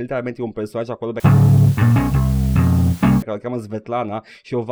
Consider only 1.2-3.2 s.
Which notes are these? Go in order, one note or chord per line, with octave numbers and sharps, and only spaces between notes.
G#2 C#3 F#3 A3
G2 A#2
B1 B2 C#4
C2
F2 B2
C2 G3 A#3 C#4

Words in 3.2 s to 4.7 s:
care îl cheamă Svetlana și